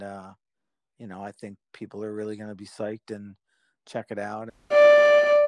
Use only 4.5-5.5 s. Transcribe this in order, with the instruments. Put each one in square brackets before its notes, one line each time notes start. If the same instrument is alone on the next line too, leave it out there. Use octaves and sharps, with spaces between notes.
[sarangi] D5